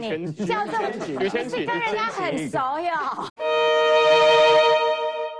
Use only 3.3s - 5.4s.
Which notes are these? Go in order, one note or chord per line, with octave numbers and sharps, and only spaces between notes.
A#4 D#5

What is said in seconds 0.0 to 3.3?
你叫这么，是跟人家很熟哟。